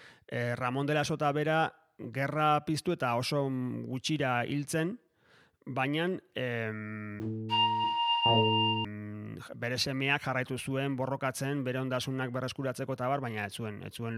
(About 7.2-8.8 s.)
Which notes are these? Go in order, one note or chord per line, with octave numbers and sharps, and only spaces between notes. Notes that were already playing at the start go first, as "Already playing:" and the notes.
Already playing: A2
A#5
A#2
A2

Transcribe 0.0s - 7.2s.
e, Ramon de la Sota bera gerra piztu eta oso gutxira hiltzen, baina e,